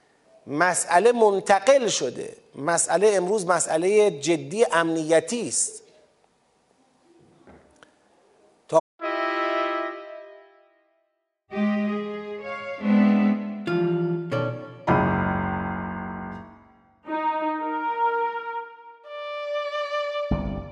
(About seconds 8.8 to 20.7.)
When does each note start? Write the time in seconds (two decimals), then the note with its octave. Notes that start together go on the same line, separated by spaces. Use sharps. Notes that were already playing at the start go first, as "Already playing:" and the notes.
9.02 E4 F4 G4 D#5 E5
11.51 G#3 G4 D#5
11.89 G#4
12.42 C#5 F5
12.81 G#3 B3 C4 D4 E5
13.67 E3 F3 G3 F4
14.32 B2 D#3 C#4 A4 D5
14.87 F#1 C#2 G#2 D#5 B5
17.08 D#4
17.61 A#4
19.09 D5
20.31 G1 C2 C3